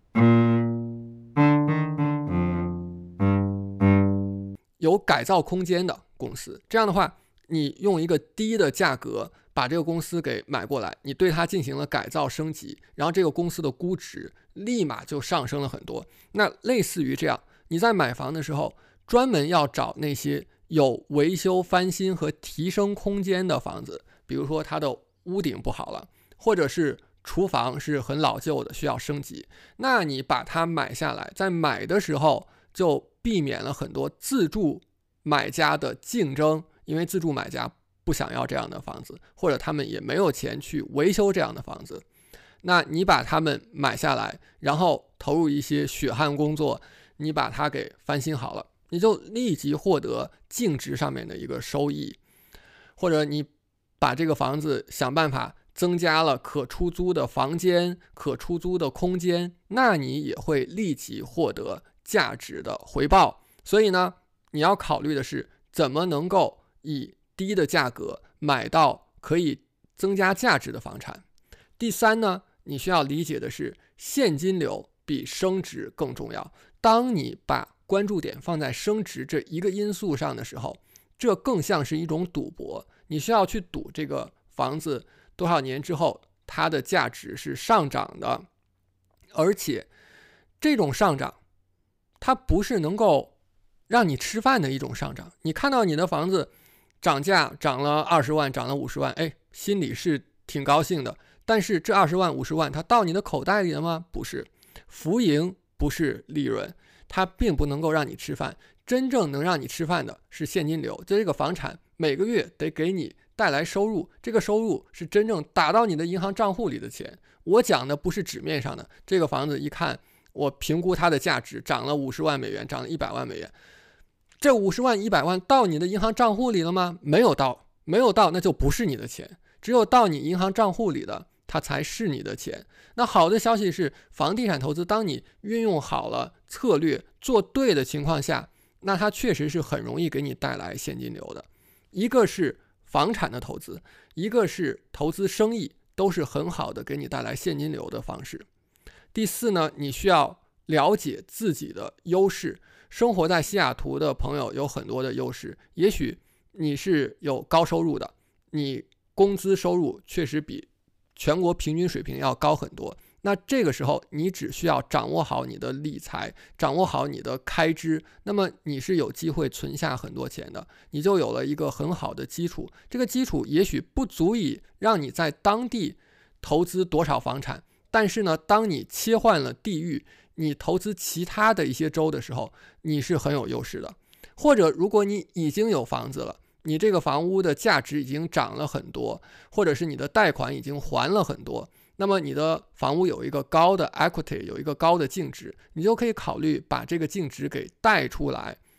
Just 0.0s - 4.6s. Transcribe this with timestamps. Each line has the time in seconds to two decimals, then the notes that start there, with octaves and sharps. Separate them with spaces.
0.15 A#2
1.37 D3
1.68 D#3
1.98 D3
2.28 F2
3.20 G2
3.81 G2